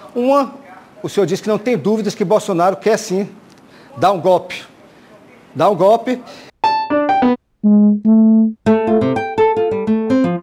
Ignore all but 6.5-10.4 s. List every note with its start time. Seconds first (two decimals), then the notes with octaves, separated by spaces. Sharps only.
6.64 A5
6.90 D4
7.09 G5
7.22 B3
7.64 G#3
8.05 A3
8.66 A3
8.87 F4
9.01 C3
9.16 G5
9.38 A4
9.57 F4
9.71 G3
9.87 A3
10.10 C4
10.24 F3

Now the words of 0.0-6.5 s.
Uma, o senhor disse que não tem dúvidas que Bolsonaro quer sim dar um golpe. Dar um golpe